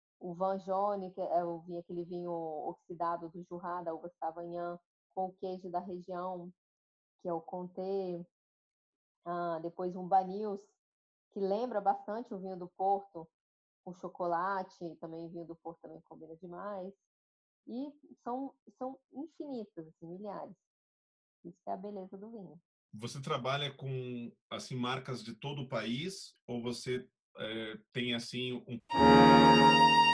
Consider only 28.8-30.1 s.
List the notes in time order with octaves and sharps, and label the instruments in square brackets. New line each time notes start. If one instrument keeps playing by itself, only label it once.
[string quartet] D#2 C#3 F3 A#5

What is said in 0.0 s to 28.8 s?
o Vanjone, que é o vinho, aquele vinho oxidado do Jurá, da uva Savagnin, com o queijo da região, que é o Comté. Ah, depois um Banils, que lembra bastante o vinho do Porto, com chocolate, também vinho do Porto também combina demais. E são, são infinitas, assim, milhares. Isso é a beleza do vinho. Você trabalha com assim marcas de todo o país ou você é, tem assim um